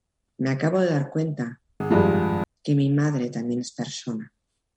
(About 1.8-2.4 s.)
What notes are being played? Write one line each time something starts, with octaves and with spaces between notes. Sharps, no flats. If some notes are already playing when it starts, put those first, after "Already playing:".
Already playing: G#1 G#3
G2 F3 G#3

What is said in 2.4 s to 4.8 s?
que mi madre también es persona.